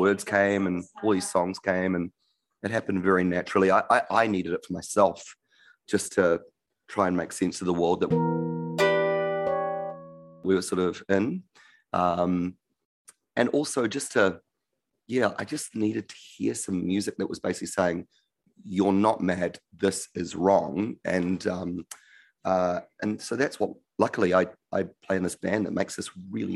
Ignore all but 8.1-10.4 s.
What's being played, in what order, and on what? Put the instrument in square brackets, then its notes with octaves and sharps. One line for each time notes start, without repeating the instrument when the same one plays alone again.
[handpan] E3 B3 A#4
[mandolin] D4 G4 B4
[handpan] C#5